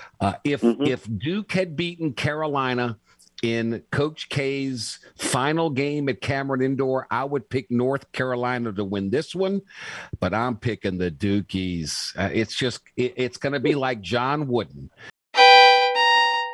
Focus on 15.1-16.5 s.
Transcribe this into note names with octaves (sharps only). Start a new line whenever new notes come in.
B4 G5
A#5